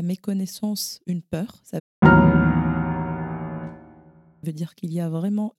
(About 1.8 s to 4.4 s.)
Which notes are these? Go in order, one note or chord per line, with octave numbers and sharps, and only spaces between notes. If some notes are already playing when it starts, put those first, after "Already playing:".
A1 D#2 F#3 B3 A#5 F6